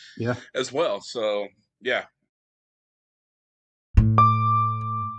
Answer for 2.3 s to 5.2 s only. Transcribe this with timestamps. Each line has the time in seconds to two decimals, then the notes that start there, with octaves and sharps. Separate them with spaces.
3.97 A2
4.18 D6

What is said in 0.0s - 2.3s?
Yeah. as well. So yeah,